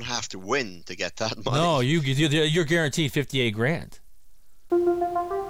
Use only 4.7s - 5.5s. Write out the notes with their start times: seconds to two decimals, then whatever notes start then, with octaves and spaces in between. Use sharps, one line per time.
4.72 F4
4.86 F4
5.01 F4
5.15 F4
5.30 G4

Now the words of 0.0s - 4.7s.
have to win to get that money. No, you you're guaranteed fifty-eight grand.